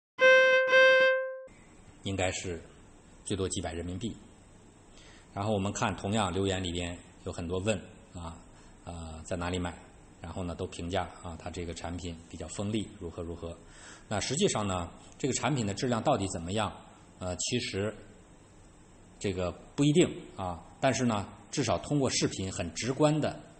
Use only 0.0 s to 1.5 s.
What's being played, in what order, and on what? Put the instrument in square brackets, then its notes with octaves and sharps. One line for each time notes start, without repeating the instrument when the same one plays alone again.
[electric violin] C5
C5